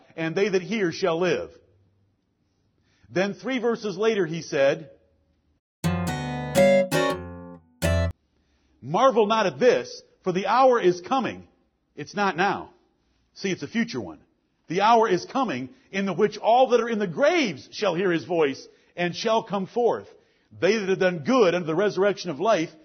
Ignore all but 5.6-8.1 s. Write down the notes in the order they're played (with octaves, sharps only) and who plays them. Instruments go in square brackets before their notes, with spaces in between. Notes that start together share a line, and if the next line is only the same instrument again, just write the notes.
[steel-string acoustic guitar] F#2 F3
D2 B3 D#5
G3 C#5 E5 F5
C#4 F#4 A#4 C5 D5 D#5
F2
F2 D5 E5